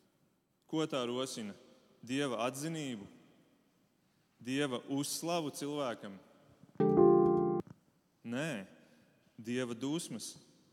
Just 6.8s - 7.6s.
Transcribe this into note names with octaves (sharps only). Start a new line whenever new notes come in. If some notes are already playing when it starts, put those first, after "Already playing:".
Already playing: D3 F3 G#3 G4 A4
F4 G4